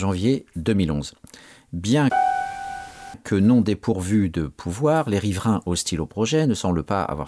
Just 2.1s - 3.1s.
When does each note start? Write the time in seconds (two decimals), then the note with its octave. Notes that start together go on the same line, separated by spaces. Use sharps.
2.11 F#5 G5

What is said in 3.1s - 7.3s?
que non dépourvus de pouvoir, les riverains hostiles au projet ne semblent pas avoir